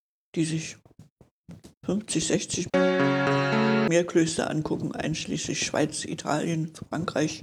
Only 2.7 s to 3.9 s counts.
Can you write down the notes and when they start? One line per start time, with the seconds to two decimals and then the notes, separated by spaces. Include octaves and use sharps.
2.74 F#3 C#4 C#5
2.99 C#3
3.27 C#3
3.52 A3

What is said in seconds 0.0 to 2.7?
die sich 50, 60